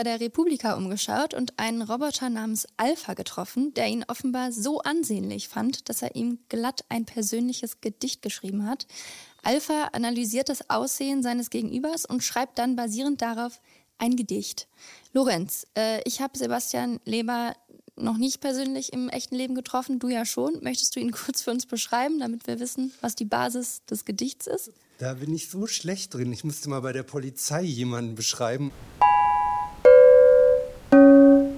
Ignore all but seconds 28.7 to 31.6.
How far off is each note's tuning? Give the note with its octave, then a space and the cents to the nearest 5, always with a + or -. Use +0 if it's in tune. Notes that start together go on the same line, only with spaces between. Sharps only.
G#5 +0 B5 +0
B4 +40 D5 -30
C#4 +0 C#5 +0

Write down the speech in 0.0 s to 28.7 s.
der Republika umgeschaut und einen Roboter namens Alpha getroffen, der ihn offenbar so ansehnlich fand, dass er ihm glatt ein persönliches Gedicht geschrieben hat. Alpha analysiert das Aussehen seines Gegenübers und schreibt dann basierend darauf ein Gedicht. Lorenz, äh, ich habe Sebastian Leber noch nicht persönlich im echten Leben getroffen, du ja schon. Möchtest du ihn kurz für uns beschreiben, damit wir wissen, was die Basis des Gedichts ist? Da bin ich so schlecht drin. Ich musste mal bei der Polizei jemanden beschreiben